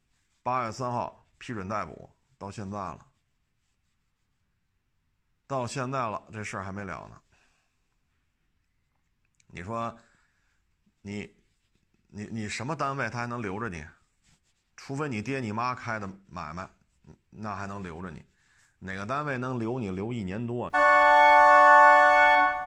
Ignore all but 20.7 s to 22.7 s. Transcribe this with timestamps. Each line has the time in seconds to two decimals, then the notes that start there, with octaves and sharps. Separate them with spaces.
20.74 D4 F#5 A5 C#6